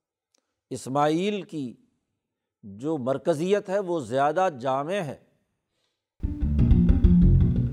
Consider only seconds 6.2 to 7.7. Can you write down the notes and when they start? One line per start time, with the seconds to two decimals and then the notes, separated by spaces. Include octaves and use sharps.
6.23 D4
6.42 D2
6.59 A#1
6.71 F3
6.89 C4
7.04 F3
7.22 F1
7.40 A#1
7.56 B1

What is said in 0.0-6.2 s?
اسماعیل کی جو مرکزیت ہے وہ زیادہ جامع ہے۔